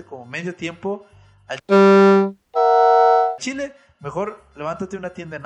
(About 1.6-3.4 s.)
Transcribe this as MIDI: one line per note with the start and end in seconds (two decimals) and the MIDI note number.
1.72 2.25 55
2.57 3.35 70
2.57 3.35 76
2.57 3.35 78